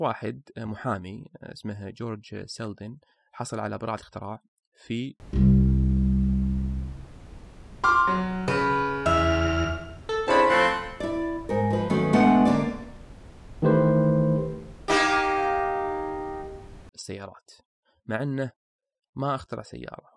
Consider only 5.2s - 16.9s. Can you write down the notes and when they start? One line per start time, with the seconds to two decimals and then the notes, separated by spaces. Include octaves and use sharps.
5.33 C2 G3
7.84 C6 D6 F6
8.07 F#3
8.48 C#3 B4
9.06 E2 E5 F6
10.09 A4
10.28 C#3 C4 D4 E4 C5 A5 B5
10.49 F3 A3 C4 C6 F#6
11.00 E4 D5
11.49 G#2 A#4
11.70 F3 B4
11.90 D#3 F#3 A3 C#4
12.13 B2 G#3 A3 B3 D4 F#5
12.45 D3 A#3 C#4 D5
13.62 D#3 E3 A3 G4 B4 C5
14.88 A#3 D#4 G4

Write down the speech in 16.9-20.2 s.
السيارات. مع إنه ما اخترع سيارة